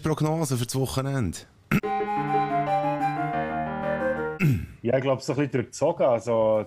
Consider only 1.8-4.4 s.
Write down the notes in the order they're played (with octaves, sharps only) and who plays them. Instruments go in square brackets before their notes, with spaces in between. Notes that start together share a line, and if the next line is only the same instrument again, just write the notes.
[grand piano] G#3 [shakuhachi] G5
[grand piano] G#3
[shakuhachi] G#5
[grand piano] D3
[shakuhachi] G5
[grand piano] G#3
[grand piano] D3 [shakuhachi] F5
[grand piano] D4 [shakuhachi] G5
[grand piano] D3 [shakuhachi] G#5
[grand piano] D3 [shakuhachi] G5
[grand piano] D#3 [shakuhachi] F5
[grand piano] D#2
D#2
G3
[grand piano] D#2 [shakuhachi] D5
[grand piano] D#3 [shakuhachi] C5
[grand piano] D#3 [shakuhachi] A#4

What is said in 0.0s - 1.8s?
die Prognose für das Wochenende?